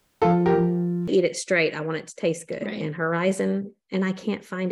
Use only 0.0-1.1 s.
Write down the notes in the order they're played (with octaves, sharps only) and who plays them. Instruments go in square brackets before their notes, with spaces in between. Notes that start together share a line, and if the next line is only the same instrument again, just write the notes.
[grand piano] F3 [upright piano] F4 A4
[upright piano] G4 A#4
[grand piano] F3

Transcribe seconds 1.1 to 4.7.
eat it straight, I want it to taste good. Right. And Horizon, and I can't find